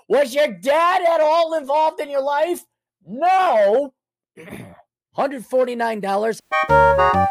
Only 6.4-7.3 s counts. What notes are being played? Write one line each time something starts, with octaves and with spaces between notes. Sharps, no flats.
D#5 G5 C#6
D2 A#4 C#5
F#4 G#4 A#5
F#2 D5 G5